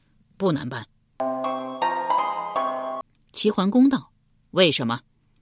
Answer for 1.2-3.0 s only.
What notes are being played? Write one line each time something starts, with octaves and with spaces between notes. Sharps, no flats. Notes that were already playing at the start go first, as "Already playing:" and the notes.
Already playing: C3
C4 C#6
F3 A#5
B5
G#3 C6
C3 C#6